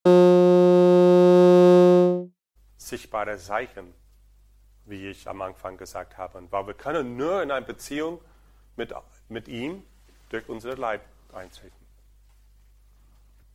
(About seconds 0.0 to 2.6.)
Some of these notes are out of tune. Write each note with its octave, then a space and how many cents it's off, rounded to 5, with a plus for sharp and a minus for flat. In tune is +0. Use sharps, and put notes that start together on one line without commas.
F3 +40